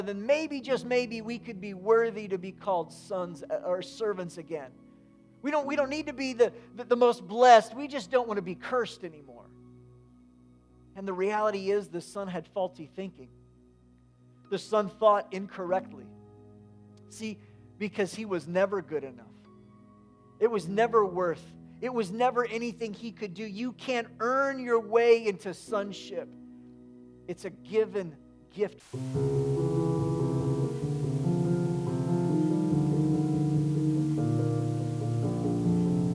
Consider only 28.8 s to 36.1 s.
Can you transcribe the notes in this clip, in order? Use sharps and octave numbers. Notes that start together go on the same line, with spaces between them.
C3
C#2
C3
E3
E3
C#2
C3
C#2
A#3
D2
C3
F3
F3
F3
C3
F3
D#3
G3
D2
D#3
D2
D2
D2
D#3
A#3
A#2
A#3
A#3
A#3
A#2
A#1
A#1
F2
C3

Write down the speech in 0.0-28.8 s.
then maybe, just maybe, we could be worthy to be called sons uh, or servants again. We don't, we don't need to be the, the, the most blessed. We just don't want to be cursed anymore. And the reality is, the son had faulty thinking. The son thought incorrectly. See, because he was never good enough, it was never worth it was never anything he could do. You can't earn your way into sonship. It's a given gift